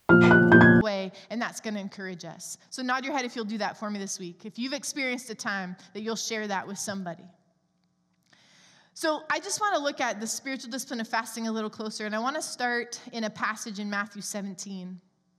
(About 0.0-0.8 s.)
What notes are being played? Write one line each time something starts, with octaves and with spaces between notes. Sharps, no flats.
A#2 F3 F6
F#6
A#2 F3 G6
G#6